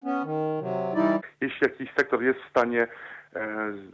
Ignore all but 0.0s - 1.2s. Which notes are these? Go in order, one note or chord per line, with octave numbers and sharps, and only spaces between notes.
B3 C#4
D#3
C3 F#3
E3 G3 D#4 E4 D5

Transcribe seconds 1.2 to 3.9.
Jeśli jakiś sektor jest w stanie e,